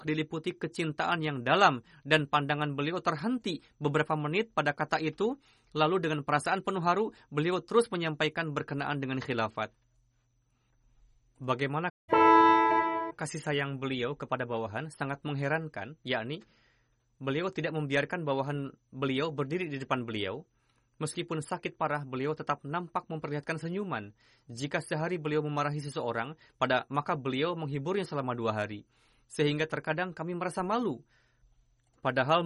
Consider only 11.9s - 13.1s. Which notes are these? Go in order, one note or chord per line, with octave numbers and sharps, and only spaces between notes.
E4 A4